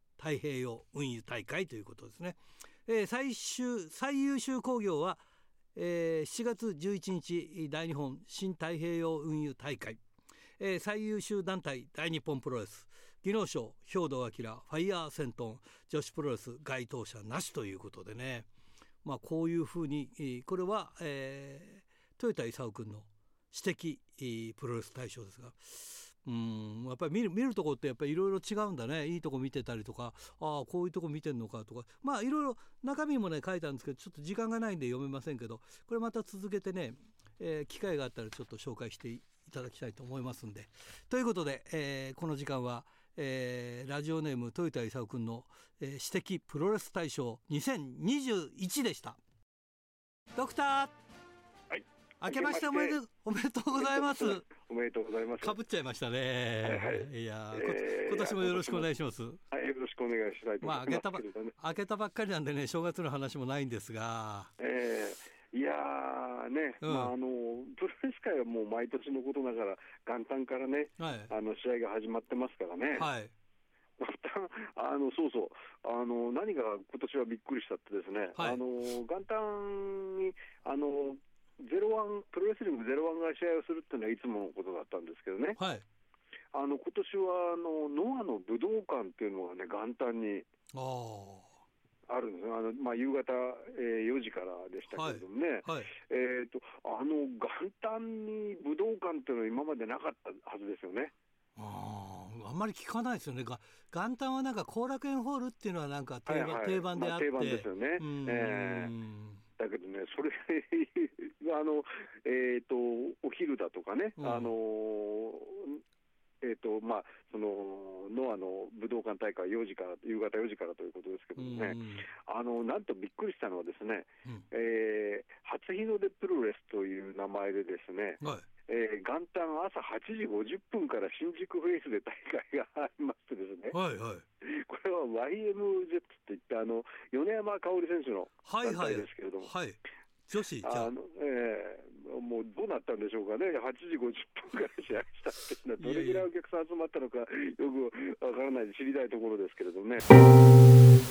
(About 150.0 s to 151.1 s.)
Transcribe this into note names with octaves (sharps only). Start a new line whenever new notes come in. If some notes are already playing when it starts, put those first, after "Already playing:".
B2 C4 G4 A#4